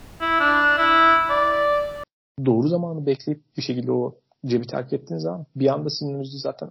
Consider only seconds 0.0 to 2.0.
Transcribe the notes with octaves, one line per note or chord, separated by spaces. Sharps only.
E4
D4
E4
D5